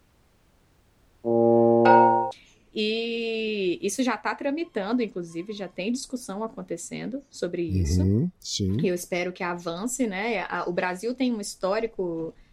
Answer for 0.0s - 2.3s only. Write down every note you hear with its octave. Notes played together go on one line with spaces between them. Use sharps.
A#2
C5 G5 A#5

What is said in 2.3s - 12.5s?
E isso já está tramitando, inclusive, já tem discussão acontecendo sobre isso. Uhum, sim. Eu espero que avance, né? O Brasil tem um histórico